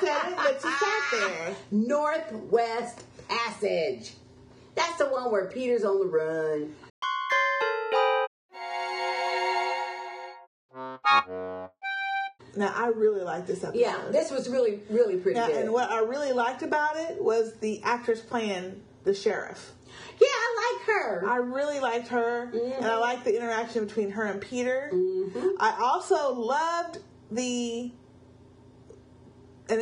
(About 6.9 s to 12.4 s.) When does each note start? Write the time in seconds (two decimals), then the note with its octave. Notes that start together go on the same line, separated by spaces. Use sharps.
7.02 C6 C#6 F#6
7.30 C#5 C6 G6 A6 C7
7.61 A4 A#4 A5
7.92 A4 C5 G5 G#5 B5 D#6
8.57 F#4 C5 F5 G#5 A#5 C#7
10.72 C3
11.05 D2 G#5 A#5 C#6 D#6 F6
11.24 F#2
11.83 G5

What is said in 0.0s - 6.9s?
said it, but you sat there. Northwest Passage. That's the one where Peter's on the run.